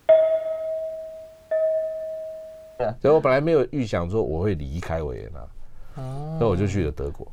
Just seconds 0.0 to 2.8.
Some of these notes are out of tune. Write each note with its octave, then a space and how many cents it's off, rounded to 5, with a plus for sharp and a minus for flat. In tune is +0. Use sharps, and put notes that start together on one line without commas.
D#5 +45
D#5 +35